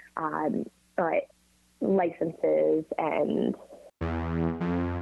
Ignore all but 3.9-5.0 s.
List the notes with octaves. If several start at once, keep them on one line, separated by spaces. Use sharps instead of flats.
E2
F2